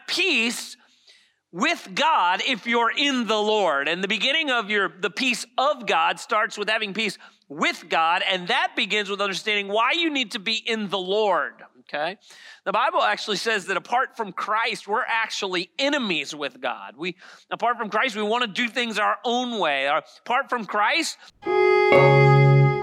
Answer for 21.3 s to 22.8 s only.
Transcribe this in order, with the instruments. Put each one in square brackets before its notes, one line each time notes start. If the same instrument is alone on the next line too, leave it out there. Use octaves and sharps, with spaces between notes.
[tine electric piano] F4 F#4 [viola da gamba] G#4
[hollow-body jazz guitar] C#2 C#5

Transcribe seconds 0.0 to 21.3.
peace with God if you're in the Lord. And the beginning of your the peace of God starts with having peace with God, and that begins with understanding why you need to be in the Lord. Okay? The Bible actually says that apart from Christ, we're actually enemies with God. We, apart from Christ, we want to do things our own way. Apart from Christ,